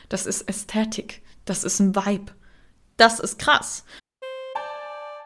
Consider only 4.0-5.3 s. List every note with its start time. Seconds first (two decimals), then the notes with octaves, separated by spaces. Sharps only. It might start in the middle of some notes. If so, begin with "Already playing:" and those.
4.22 C5
4.55 D5 G#5 A5 G6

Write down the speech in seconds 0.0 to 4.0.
Das ist Ästhetik. Das ist ein Vibe das ist krass.